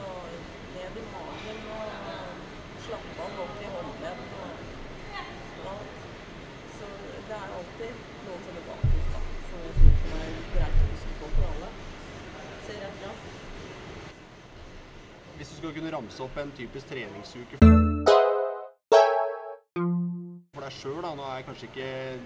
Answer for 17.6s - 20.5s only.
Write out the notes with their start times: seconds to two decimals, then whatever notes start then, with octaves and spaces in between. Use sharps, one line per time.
17.62 E2 A3 D4 E6
18.06 G#4 B4 C5 D#5 E5 F#5
18.92 A4 A#4 C#5 E5 G5 G#5
19.76 F3